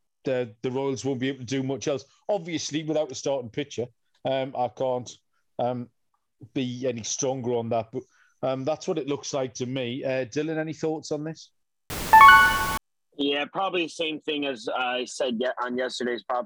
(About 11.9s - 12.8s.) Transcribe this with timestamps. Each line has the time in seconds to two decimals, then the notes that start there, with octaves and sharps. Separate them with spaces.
12.13 A5
12.21 C#6
12.28 F#6